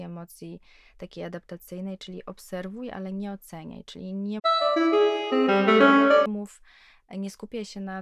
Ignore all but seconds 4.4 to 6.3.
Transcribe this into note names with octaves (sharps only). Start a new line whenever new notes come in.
E5
D5
E4
G#4
C4
G3
A3
C#4
D5